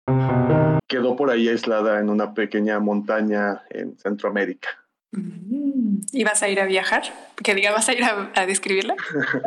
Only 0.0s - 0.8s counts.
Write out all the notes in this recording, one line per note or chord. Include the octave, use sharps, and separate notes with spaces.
C3
B2
D#3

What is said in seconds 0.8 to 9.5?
quedó por ahí aislada en una pequeña montaña en Centroamérica. Mm. ¿Y vas a ir a viajar? Que diga, ¿vas a ir a, a describirla?